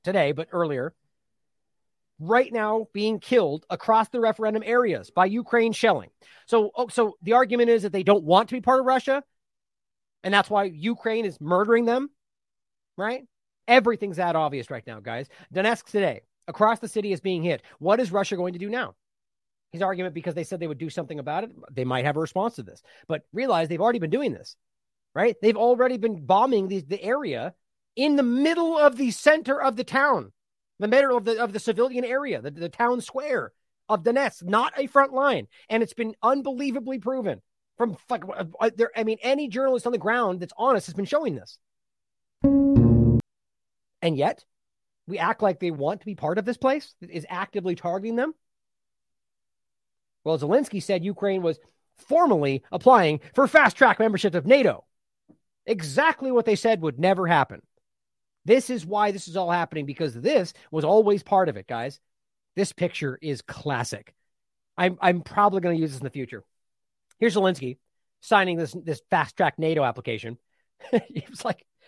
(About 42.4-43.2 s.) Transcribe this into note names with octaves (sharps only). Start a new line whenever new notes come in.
C#4
D2 A#2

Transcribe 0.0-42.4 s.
today, but earlier, right now being killed across the referendum areas by Ukraine shelling. So, oh, so the argument is that they don't want to be part of Russia, and that's why Ukraine is murdering them, right? Everything's that obvious right now, guys. Donetsk today, across the city is being hit. What is Russia going to do now? His argument, because they said they would do something about it, they might have a response to this, but realize they've already been doing this right? They've already been bombing the, the area in the middle of the center of the town, the middle of the of the civilian area, the, the town square of Donetsk, not a front line. And it's been unbelievably proven from like uh, there. I mean, any journalist on the ground that's honest has been showing this.